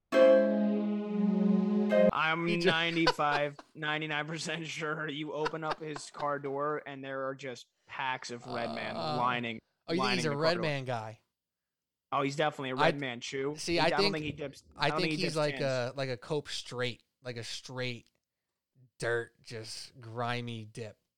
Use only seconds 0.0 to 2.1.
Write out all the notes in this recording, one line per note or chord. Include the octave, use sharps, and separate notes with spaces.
G#3 C#4 E4 C5
F#3
G#4 C5 D#5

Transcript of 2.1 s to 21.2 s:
I'm 95, 99% sure you open up his car door and there are just packs of red man Uh, lining. Oh, you think he's a red man guy? Oh, he's definitely a red man chew. see, He- I don't think- think he dips. I, don't think he he's like a like a cope straight, like a straight dirt, just grimy dip.